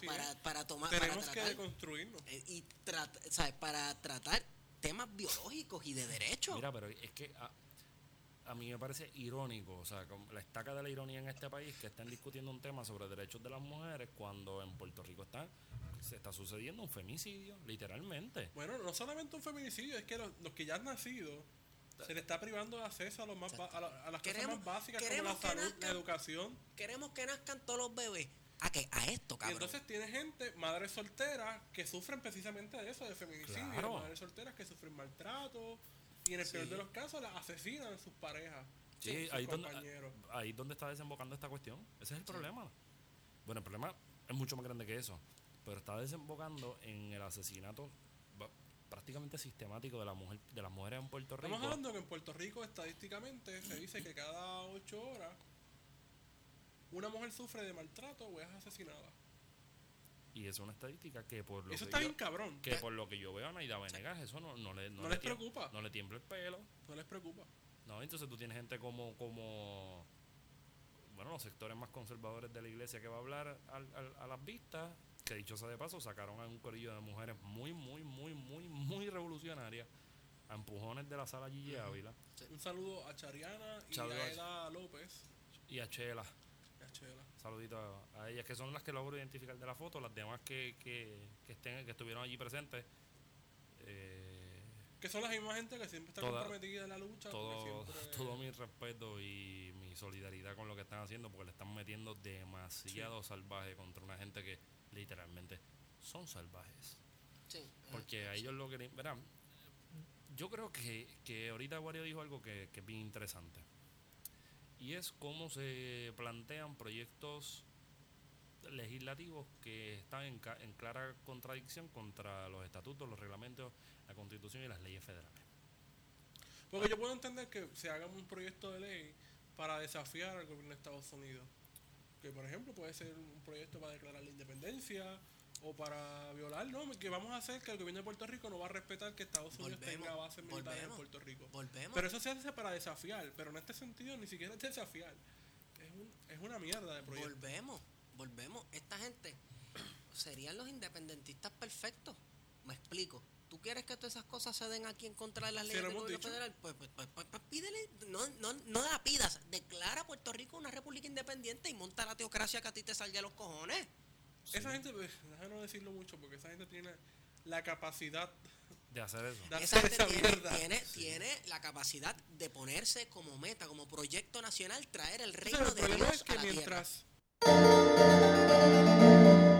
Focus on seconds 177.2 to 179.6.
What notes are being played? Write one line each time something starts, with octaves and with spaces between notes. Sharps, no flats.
A#4
F2 D3 F3 A4
A#4
A4
F2 D3 F3 A#4
A4
G4
F4
F2 D3 F3 D4
D4
C4
A3
F2 D3 F3 A#3
G3